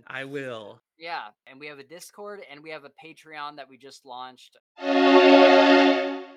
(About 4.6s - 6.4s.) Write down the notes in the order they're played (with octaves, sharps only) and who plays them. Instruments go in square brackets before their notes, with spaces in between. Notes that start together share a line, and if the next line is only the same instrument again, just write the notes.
[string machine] C#4 F#4 C#5 D#5 F5 A5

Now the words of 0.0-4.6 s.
I will. Yeah, and we have a Discord and we have a Patreon that we just launched.